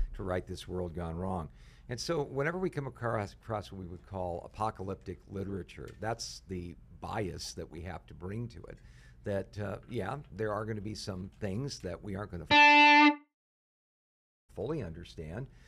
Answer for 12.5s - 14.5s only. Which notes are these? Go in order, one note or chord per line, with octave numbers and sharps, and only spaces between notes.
D4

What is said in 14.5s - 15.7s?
fully understand